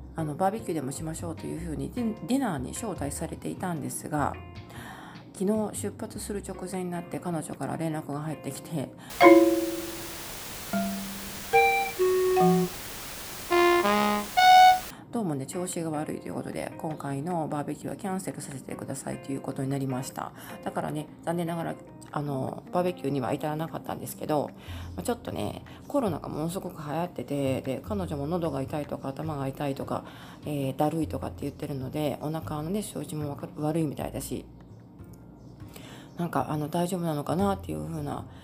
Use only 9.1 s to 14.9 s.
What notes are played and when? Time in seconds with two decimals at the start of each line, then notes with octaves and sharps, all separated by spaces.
9.21 E4 F4 C#5 F5
10.73 G3
11.53 A#4 G5
11.98 F#4
12.37 F3 F#5
13.51 F4
13.83 G#3
14.37 F#5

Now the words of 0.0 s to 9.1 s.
あのバーベキューでもしましょうというふうにディナーに招待されていたんですが昨日出発する直前になって彼女から連絡が入ってきて